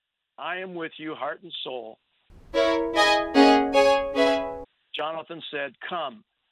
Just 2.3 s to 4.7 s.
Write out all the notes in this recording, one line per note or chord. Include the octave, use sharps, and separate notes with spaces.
E4 A#4 C#5
E4 G#4 D#5 G#5
A#3 C#4 G#4 D#5 F#5
G#4 C#5 G#5
C#4 G#4 B4 E5 G#5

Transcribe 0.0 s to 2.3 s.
I am with you, heart and soul.